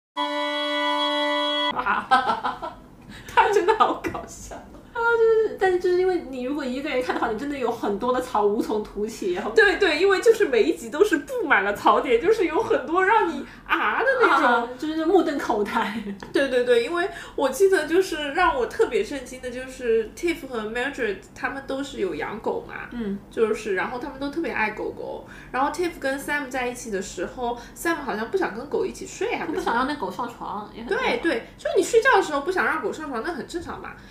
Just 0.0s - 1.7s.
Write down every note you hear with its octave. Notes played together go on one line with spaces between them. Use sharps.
D4 B5 C#6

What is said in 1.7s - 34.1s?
哈哈哈哈他真的好搞笑。啊，就就是，但是就是因为你如果一个人看的话，你真的有很多的槽无从吐起，然后对对，因为就是每一集都是布满了槽点，就是有很多让你啊的那种。啊就是目瞪口呆。对对对，因为我记得就是让我特别震惊的，就是 Tiff 和 Mildred 他们都是有养狗嘛，嗯，就是然后他们都特别爱狗狗。然后 Tiff 跟 Sam 在一起的时候，Sam 好像不想跟狗一起睡，还不想让那狗上床，对对，就是你睡觉的时候不想让狗上床，那很正常嘛。